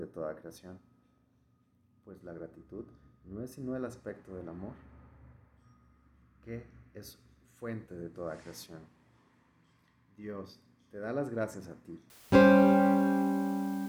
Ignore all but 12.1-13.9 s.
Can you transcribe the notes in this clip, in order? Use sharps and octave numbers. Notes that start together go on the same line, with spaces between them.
G3 C#4 G4 C5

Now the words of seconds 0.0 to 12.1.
de toda creación. Pues la gratitud no es sino el aspecto del amor, que es fuente de toda creación. Dios te da las gracias a ti,